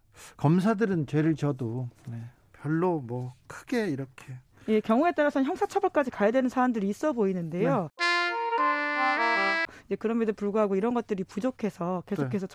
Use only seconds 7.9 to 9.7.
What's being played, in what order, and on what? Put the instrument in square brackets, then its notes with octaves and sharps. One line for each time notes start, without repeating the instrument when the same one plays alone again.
[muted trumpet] F4 [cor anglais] C5
[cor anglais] A#4
A#4
[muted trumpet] D4 [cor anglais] C5
[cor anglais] C4
[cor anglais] A#3 [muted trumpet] E4
[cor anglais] G3